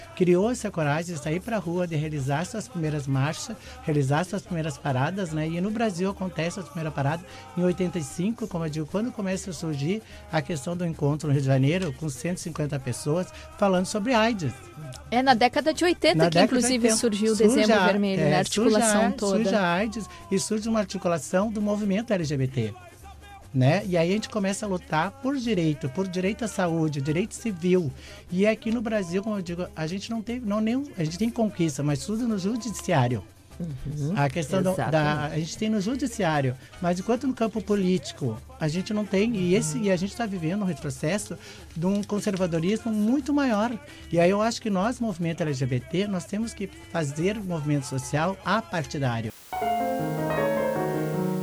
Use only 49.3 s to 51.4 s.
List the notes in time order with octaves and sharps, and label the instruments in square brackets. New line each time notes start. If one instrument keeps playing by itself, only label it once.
[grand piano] F#5
A3 F5
C4
D#3
D#4
D#5
A3 C#5
D#4 C5
D#3 F#4
D#3
F#3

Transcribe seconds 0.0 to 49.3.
criou essa coragem de sair para a rua, de realizar suas primeiras marchas, realizar suas primeiras paradas, né? E no Brasil acontece a primeira parada em 85, como eu digo, quando começa a surgir a questão do encontro no Rio de Janeiro, com 150 pessoas falando sobre AIDS. É na década de 80 na que inclusive 80, surgiu o Dezembro a, Vermelho, é, né? a articulação surge a, toda. Surge a AIDS e surge uma articulação do movimento LGBT né? E aí a gente começa a lutar por direito, por direito à saúde, direito civil. E aqui no Brasil, como eu digo, a gente não tem, não nem, a gente tem conquista, mas tudo no judiciário. Uhum, a questão do, da. A gente tem no judiciário, mas enquanto no campo político a gente não tem, e, esse, e a gente está vivendo um retrocesso de um conservadorismo muito maior. E aí eu acho que nós, movimento LGBT, nós temos que fazer movimento social apartidário.